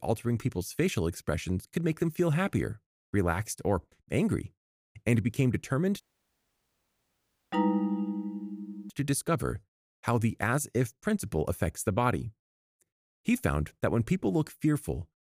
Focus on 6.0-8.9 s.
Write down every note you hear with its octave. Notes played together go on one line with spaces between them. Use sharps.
G3 G#3 D#4 E4 B4 A#5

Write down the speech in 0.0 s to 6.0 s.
altering people's facial expressions could make them feel happier, relaxed, or angry, and became determined